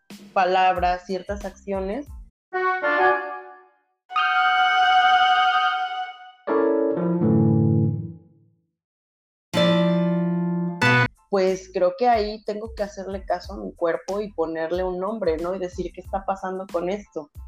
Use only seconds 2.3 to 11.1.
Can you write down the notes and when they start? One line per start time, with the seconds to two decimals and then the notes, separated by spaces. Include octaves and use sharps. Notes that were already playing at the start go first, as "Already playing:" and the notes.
2.54 F#4
2.82 D4 F4
2.98 F#4 D5 G#5
4.16 F#5 D#6 F6 G6
6.47 C#4 E4 A4 A#4 C#5 D5
6.97 F3 E4
7.21 F#2 A2 D3 E3
9.53 F3 E4 D5
10.82 B2 B3 F5 A5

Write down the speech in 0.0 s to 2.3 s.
palabras, ciertas acciones,